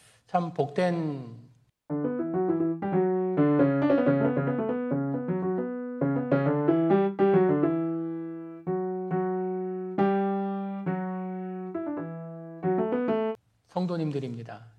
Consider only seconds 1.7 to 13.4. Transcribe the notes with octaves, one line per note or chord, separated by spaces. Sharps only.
D3 D4
B3
E3 E4
F#3 F#4
E3 E4
E3 E4
G3 G4
F#3 F#4
D3 D4
C#3 C#4
D4
C#4
B3
C#3 C#4
A3
B3
C#3 C#4
B3
A3
B3
C#3 C#4
B3
F#3 F#4
F#3 F#4
B3
C#3 C#4
B3
C#3 C#4
D3 D4
E3 E4
G3 G4
G3 G4
F#3 F#4
D3 D4
E3 E4
F#3 F#4
F#3 F#4
G3 G4
F#3 F#4
E4
D4
E3 E4
F#3 F#4
A3
B3
A3